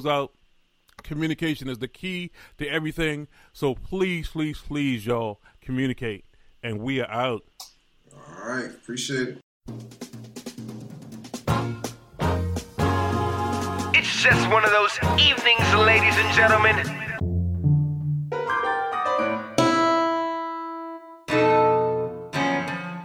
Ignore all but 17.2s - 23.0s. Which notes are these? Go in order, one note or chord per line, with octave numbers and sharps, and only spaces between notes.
F2
D3
A#4 B4
A#5 C6 D6 G6
A#4 G5 A6
F#5 D6 D#6 A#6
C5 D5 B5
A2 C#5 F#6 D7
E4
F2 B2 D#4 A4
F#2 A#2 F3 B3 C#4 F#5
F3